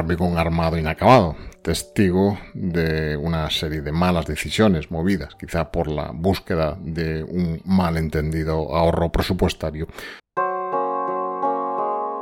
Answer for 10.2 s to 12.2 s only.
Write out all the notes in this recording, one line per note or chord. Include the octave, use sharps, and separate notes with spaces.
F#3 C5
A#3 C#4
F#3
A#3 C#4
G#3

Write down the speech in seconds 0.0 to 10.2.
hormigón armado inacabado, testigo de una serie de malas decisiones movidas quizá por la búsqueda de un malentendido ahorro presupuestario